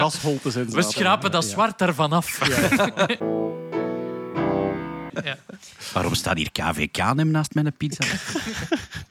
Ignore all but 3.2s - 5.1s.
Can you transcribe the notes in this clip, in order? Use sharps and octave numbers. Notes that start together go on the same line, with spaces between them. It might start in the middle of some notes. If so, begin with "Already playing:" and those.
Already playing: A2 E3 G3 B3
B2 F#3 B3 E4 A4
C#2 G2 C#3 E3 B3 E4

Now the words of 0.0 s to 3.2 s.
gasholtes in We schrapen dat Ja. zwart daarvan af.